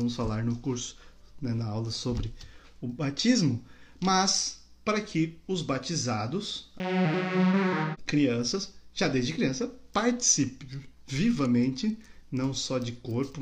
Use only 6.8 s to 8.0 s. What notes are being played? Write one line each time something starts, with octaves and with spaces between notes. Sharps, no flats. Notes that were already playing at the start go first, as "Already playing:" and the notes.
Already playing: F#3
D#3
F#3
G3
F#3
D#3